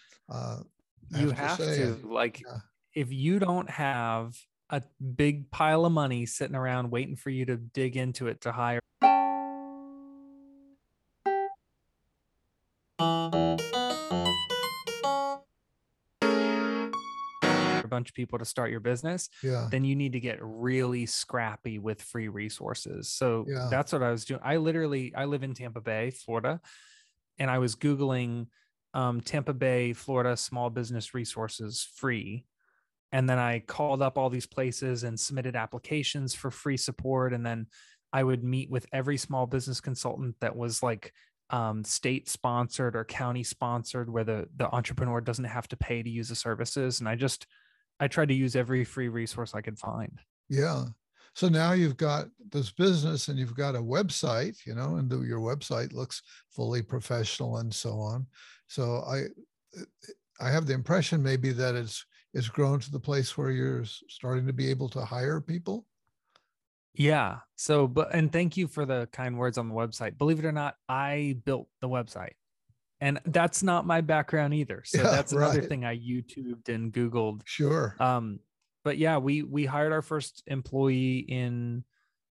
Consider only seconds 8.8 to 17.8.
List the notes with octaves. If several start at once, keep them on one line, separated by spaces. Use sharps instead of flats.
C#4 G5 A5
G4
E3
E2
A#4
B3
D#4
F2
B5
B4
C6
A#4
C#4
A3 C#4 G#4 A#4
C#6
A1 D#3 F#3 B3 F#4 F#5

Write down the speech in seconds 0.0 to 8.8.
uh, you have to, say, to like, yeah. if you don't have a big pile of money sitting around waiting for you to dig into it to hire